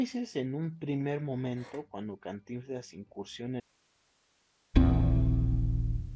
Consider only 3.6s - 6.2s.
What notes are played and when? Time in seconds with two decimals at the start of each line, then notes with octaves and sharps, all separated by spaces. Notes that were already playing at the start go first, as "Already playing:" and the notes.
4.75 D#1 A#1 E2 C4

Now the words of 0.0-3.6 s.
dices, en un primer momento, cuando Cantinflas incursiona